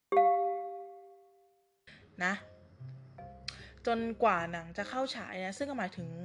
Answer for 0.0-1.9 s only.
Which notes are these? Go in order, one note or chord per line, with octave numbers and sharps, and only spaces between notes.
G4 F5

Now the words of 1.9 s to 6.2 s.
นะจนกว่าหนังจะเข้าฉายนะซึ่งหมายถึง